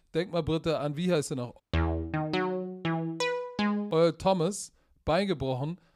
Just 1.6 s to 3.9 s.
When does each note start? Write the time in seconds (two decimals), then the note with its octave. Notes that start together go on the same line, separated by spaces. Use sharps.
1.74 E2
2.14 D#3
2.33 F#3
2.85 E3
3.20 B4
3.59 G#3